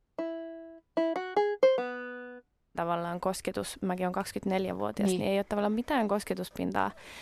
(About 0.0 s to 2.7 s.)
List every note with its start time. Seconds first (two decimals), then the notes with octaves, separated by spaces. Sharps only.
0.18 E4
0.97 E4
1.16 F#4
1.36 G#4
1.63 C5
1.78 B3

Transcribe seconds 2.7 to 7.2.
tavallaan kosketus, mäkin olen 24-vuotias, Niin. niin. niin ei ole tavallaan mitään kosketuspintaa